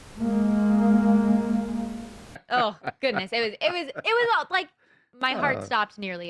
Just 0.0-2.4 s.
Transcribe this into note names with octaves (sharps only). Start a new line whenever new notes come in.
G#3 A#3